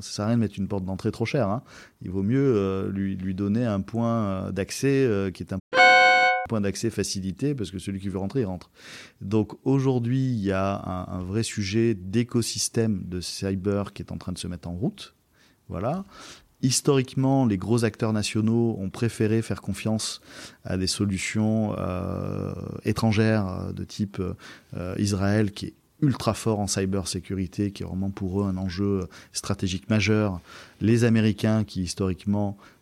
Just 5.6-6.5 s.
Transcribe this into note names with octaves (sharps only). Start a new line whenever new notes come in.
C5 F#5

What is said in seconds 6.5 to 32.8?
point d'accès facilité, parce que celui qui veut rentrer, il rentre. Donc aujourd'hui, il y a un, un vrai sujet d'écosystème de cyber qui est en train de se mettre en route. Voilà. Historiquement, les gros acteurs nationaux ont préféré faire confiance à des solutions euh, étrangères euh, de type euh, Israël, qui est ultra fort en cybersécurité, qui est vraiment pour eux un enjeu stratégique majeur. Les Américains, qui historiquement